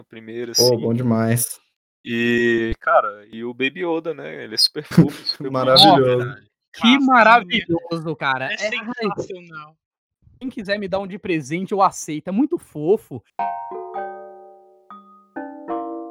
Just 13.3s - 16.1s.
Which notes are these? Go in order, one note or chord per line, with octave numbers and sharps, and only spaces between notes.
C#5 F5 G5 A#5 C6
F#4 A4
C#5 D5 G5 D#6
D#6
C#4 D#4 B4 D5
E4 A#4 D5 F5 C6 D6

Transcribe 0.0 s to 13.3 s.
Na primeira, Pô, assim. bom demais. E, cara, e o Baby Yoda, né? Ele é super fofo. super Maravilhoso. Que Nossa, maravilhoso, cara. É É, sensacional. quem quiser me dar um de presente, eu aceito. É muito fofo.